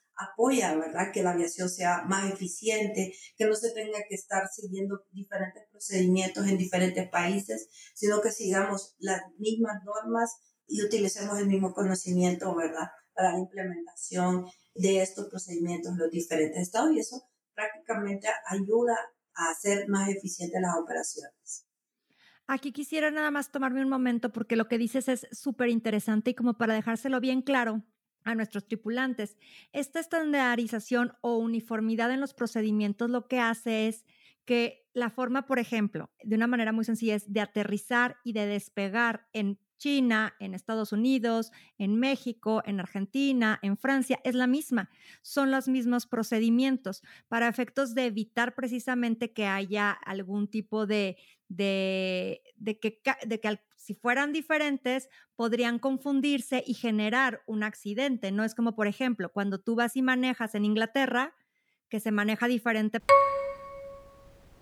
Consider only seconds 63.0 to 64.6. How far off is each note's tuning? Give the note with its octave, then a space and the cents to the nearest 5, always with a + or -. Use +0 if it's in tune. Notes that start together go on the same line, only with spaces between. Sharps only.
C#5 -5 C#6 +0